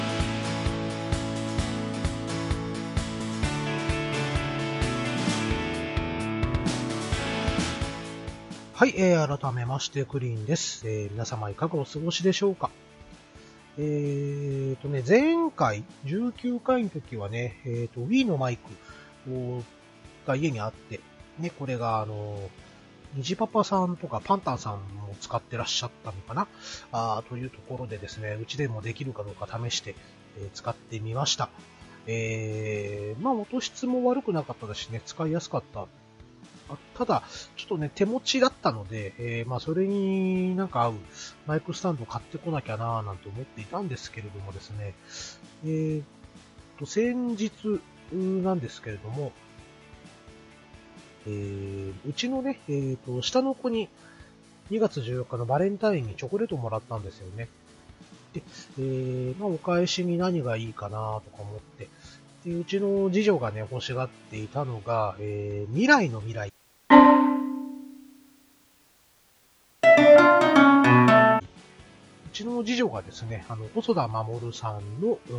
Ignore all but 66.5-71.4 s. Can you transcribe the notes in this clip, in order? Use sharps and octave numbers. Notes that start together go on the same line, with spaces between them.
C4 D4 C5 D5 A5
E5
D4
F4
D#4
C#4
B2
A3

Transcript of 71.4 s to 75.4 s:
うちの次女がですね、あの、細田守さんの